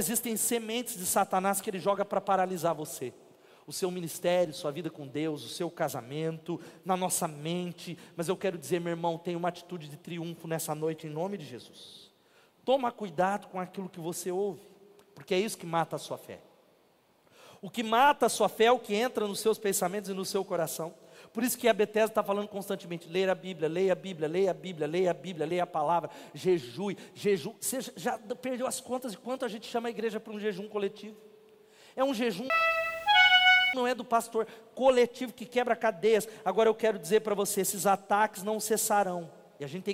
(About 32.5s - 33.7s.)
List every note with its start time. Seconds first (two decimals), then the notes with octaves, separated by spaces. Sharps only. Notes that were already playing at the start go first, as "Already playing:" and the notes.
Already playing: E5
33.06 G#5
33.14 F#5
33.29 F#5
33.44 F#5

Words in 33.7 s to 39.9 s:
não é do pastor coletivo que quebra cadeias. Agora eu quero dizer para você: esses ataques não cessarão. E a gente tem